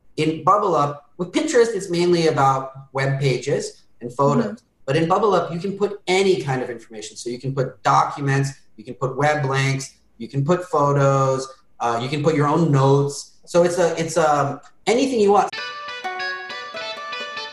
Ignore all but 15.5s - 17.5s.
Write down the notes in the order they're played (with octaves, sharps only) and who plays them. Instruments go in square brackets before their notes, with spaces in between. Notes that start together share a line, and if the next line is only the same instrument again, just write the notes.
[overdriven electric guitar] A4
[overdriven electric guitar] B4 [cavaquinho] D5
[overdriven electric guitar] B4
[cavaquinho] F#4
[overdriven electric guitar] C#5
[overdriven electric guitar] B4 [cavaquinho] D5
[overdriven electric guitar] B4 [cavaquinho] E5
[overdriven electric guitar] A4
[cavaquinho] D5
[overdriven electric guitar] B4
[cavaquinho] D5
[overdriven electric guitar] A4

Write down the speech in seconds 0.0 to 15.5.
in Bubble Up, with Pinterest, it's mainly about web pages and photos. Mm-hmm. But in Bubble Up, you can put any kind of information. So you can put documents, you can put web links, you can put photos, uh, you can put your own notes. So it's a it's a um, anything you want.